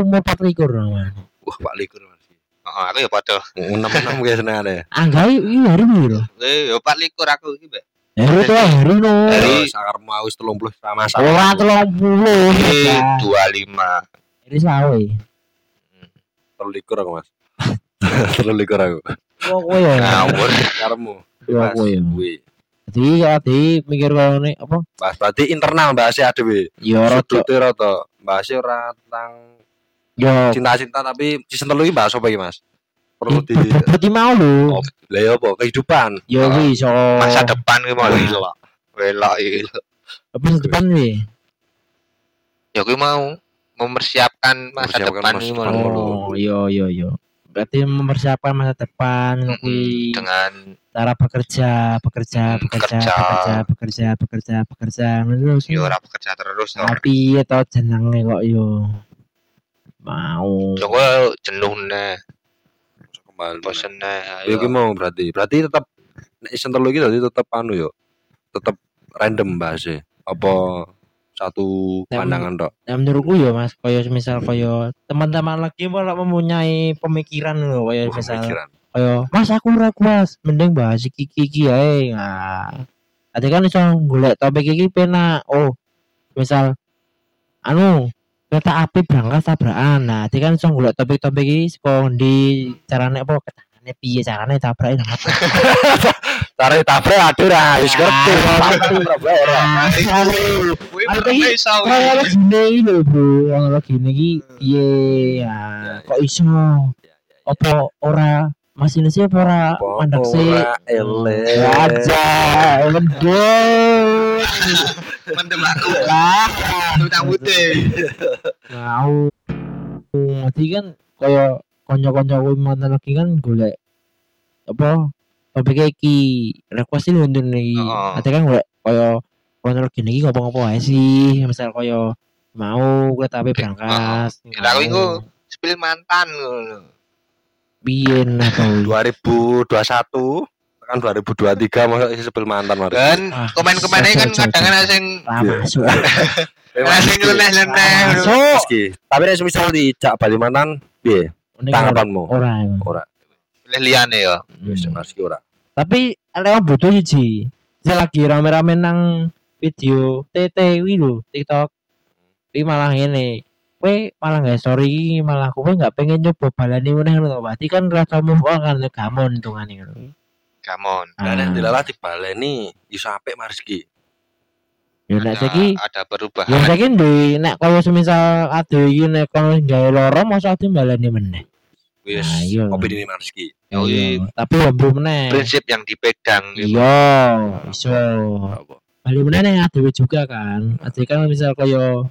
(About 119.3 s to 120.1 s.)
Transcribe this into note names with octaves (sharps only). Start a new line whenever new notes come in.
A#1 C#3 F3 A3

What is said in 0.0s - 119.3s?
mau 24 Mas. Wah, Pak Likur Marski. Heeh, aku ya padha. Enam-enam guys senengane. Anggai iki hari piro? Eh, yo Pak likur aku iki, Mbak. Hari tuh hari no. Hari- Dari sakarmu wis 30 sama sama. Ora 30. Eh, ya. 25. Ini sawe. Telu likur aku Mas. Telu likur aku. Kok kowe ya? Ngawur. Karemu. Iya, aku ya. Jadi ati mikir kaya ngene apa? Bahas berarti internal bahasnya adewe. Ya rada Sudute rada bahasnya ora tentang ya cinta-cinta tapi season iki bahas apa iki Mas? Perlu di berbobot mau lho. Oh, lah ya apa kehidupan. Ya Oh, wis so Masa depan ki mau. Welok. Welok iki. masa depan wi. Ya kuwi mau mempersiapkan masa Mempersiapkan depan depan. mau. Oh, iya iya iya. Berarti mempersiapkan masa depan kuwi Dengan cara bekerja, bekerja, Hmm, bekerja, kerja. bekerja, bekerja, bekerja, bekerja, terus. yo ora bekerja terus. Tapi atau jenenge kok yo mau. Yo kok Kembali. bosen neh. Ya mau berarti. Berarti tetap nek season telu iki berarti tetap anu yo. Tetap random bahasnya. Apa satu Tem- pandangan tok. Nah, menurutku ya Mas, kaya misal kaya teman-teman lagi malah mempunyai pemikiran lho kaya Wah, misal kaya Mas aku ora kuas, mending bahas iki iki iki ae. Nah, tadi kan iso golek topik iki penak. Oh, misal anu kereta api berangkat tabrakan. Nah, tadi kan iso golek topik-topik iki saka ndi carane apa? Ketangane piye carane tabrake nang apa. Cara tabrak aduh ra wis ngerti. Ah, iso? Kalau gini lho bro, kalau gini iki piye? Ya kok iso? Apa ora? Masinisnya apa ora Apa mandek sih ora aja Mendem aku. lah. Utang putih. mau